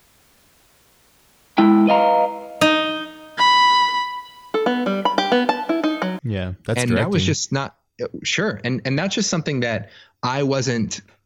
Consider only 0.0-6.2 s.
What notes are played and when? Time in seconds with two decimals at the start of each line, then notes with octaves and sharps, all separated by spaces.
1.58 G#3 E4 G5
1.87 B4 D#5 F5 A#5
2.61 D#4
3.38 B5
4.54 A4
4.66 B3
4.86 G3
5.05 B5
5.18 G4
5.32 B3
5.49 A5
5.69 E4
5.84 D#4
6.02 F#3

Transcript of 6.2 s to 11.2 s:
Yeah that's and directing. that was just not sure. And and that's just something that i wasn't